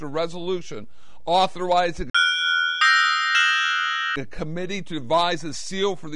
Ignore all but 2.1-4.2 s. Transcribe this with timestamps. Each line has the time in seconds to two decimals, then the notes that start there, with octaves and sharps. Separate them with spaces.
2.15 F6 F#6 D7
2.81 D#6 E6 G6 A#6 C7 D7
3.35 F6 F#6 G#6 C7 E7 F#7